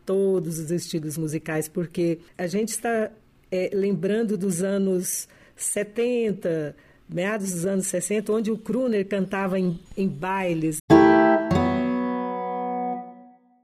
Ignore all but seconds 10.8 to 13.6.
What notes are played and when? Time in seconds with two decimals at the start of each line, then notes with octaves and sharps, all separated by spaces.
10.90 A3 E4 G4 A#4
11.51 F#3 B3